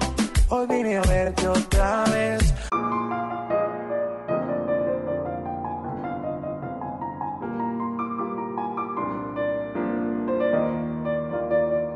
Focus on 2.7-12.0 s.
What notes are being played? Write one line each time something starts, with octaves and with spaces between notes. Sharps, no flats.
A#1 A#2 G#3 D6
C6
F5
F5
A#1 A#2 G#3 D#5
D5
F1 F2 D3 F3 A#3 D#5
D5
D5
D5
C5
F1 F2 D3 F3 A#3 D5
F5
G5
G#5
G1 F2 D3 G5
F5
D#5
D#5
G1 F2 D3 F5
G#5
A#5
G#5
A#2 G3 A#3 F4
A#5
C6
D6
A#2 G3 A#3 F4 D6
A#5
G#5
D6
C2 A#2 F3 A#3 D4 C6
D5
C2 A#2 F3 A#3 D4
C5
D5
D#2 D#3 A#3 F4 D#5
D5
D#2 D#3 A#3 F4 D5
D5
D5